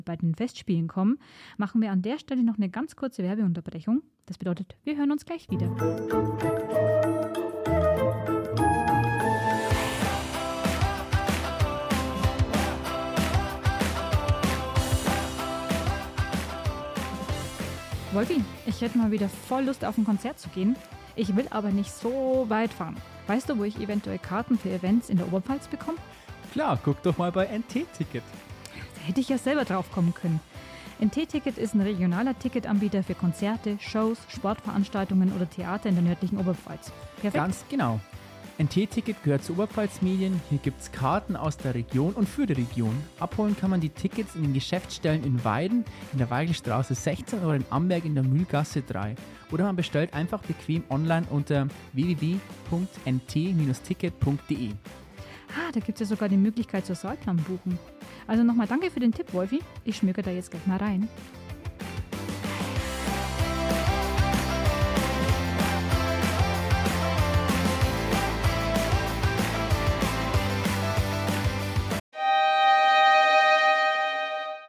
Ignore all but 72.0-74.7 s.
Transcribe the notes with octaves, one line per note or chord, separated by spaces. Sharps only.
D#5 G5